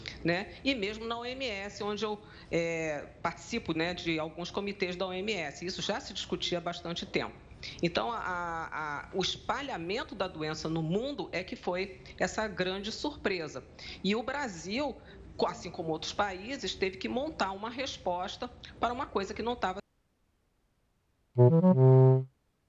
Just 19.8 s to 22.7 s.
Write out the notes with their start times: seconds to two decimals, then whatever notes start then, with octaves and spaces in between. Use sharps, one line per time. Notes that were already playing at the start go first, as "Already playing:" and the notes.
21.38 B2
21.50 E3
21.62 F#3
21.74 C3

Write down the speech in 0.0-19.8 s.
né? E mesmo na OMS, onde eu é, participo né, de alguns comitês da OMS, isso já se discutia há bastante tempo. Então, a, a, o espalhamento da doença no mundo é que foi essa grande surpresa. E o Brasil assim como outros países, teve que montar uma resposta para uma coisa que não estava